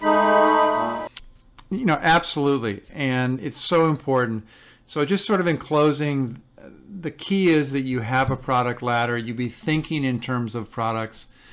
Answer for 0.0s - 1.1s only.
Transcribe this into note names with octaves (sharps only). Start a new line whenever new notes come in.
G#3 A3 D#4 B5
A#2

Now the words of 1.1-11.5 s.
You know, absolutely. And it's so important. So, just sort of in closing, the key is that you have a product ladder. You be thinking in terms of products.